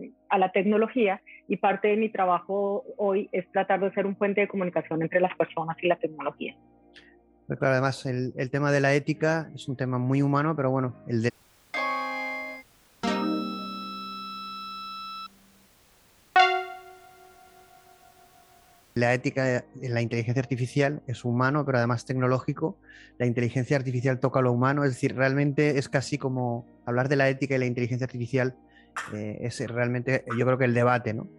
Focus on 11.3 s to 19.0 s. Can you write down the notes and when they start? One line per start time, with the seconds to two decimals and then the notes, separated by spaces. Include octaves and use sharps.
11.74 C4 D#4 C#5 G#5 C#6 C7
13.03 G3 A#3 C4 D#4 E6
16.36 F#4 F5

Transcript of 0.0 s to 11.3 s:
a la tecnología y parte de mi trabajo hoy es tratar de ser un puente de comunicación entre las personas y la tecnología además el, tema de la ética es un tema muy humano, pero bueno, el de